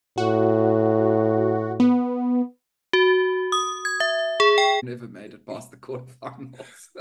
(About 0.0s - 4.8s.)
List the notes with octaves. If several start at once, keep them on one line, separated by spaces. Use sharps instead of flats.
A2 F#4
B3
F#4
D#6
G#6
E5
G#4
G5